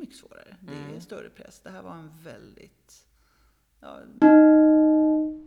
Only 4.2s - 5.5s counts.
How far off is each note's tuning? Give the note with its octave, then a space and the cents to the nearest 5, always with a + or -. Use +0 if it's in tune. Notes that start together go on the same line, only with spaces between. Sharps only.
D#4 -5